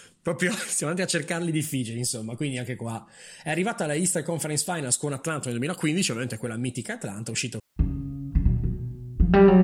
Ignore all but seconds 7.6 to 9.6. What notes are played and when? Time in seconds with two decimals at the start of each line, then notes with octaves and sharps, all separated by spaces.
7.79 C#3
8.35 C#3
8.45 B2
8.64 B2
9.20 F3
9.33 G3
9.48 F#3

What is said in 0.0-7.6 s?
Proprio siamo andati a cercarli difficili, insomma. Quindi anche qua è arrivata alla Easter Conference Finals con Atlanta nel 2015, ovviamente quella mitica Atlanta, uscito